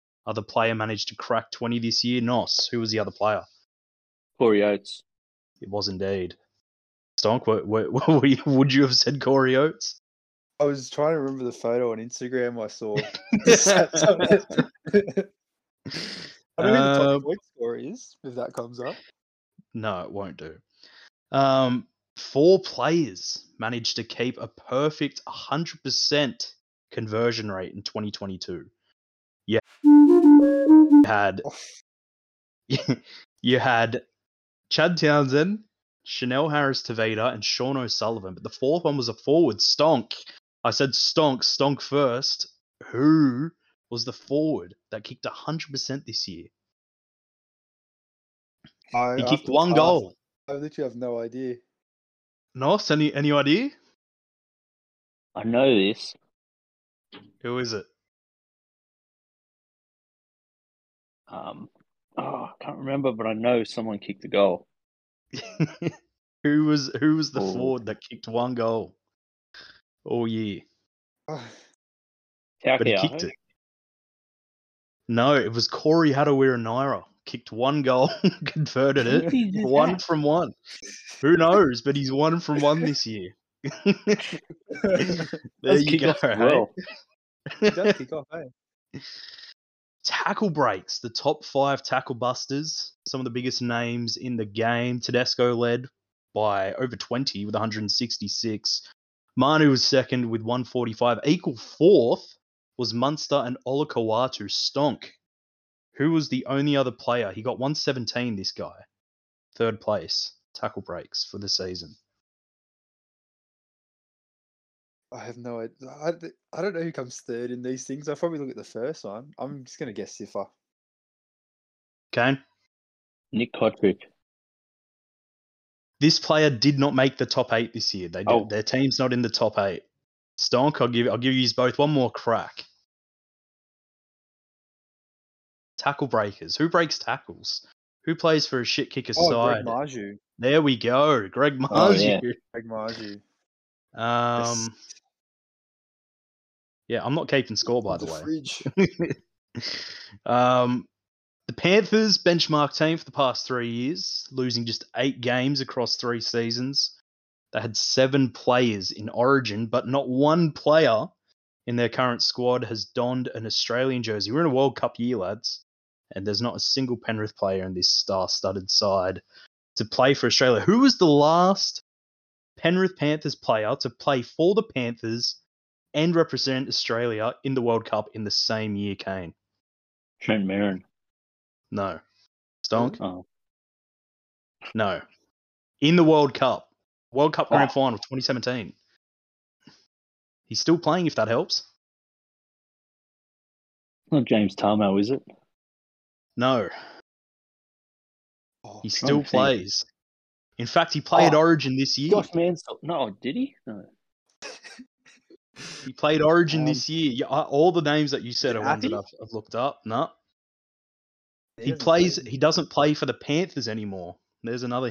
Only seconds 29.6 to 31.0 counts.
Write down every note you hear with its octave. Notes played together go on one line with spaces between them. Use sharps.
D4
F4
D4
C#5
D#4
D4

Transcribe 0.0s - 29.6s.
other player managed to crack 20 this year. Nos, who was the other player? Corey Oates. It was indeed. Stonk, what, what, what you- would you have said Corey Oates? I was trying to remember the photo on Instagram I saw. I don't know who the Um, top point scorer is, if that comes up. No, it won't do. Um, four players managed to keep a perfect 100% conversion rate in 2022. You